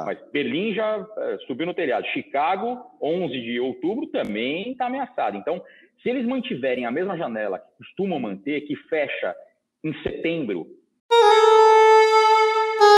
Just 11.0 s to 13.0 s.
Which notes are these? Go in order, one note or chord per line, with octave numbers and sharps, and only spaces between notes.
A#4
G#4
A4
G#4